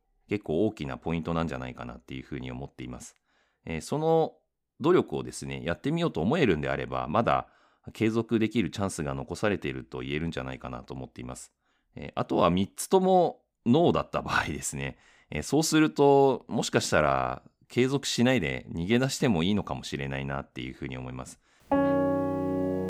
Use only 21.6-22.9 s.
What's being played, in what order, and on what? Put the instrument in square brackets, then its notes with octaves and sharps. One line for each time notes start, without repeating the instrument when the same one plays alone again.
[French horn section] F#2 D#3 F#3 [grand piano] C#4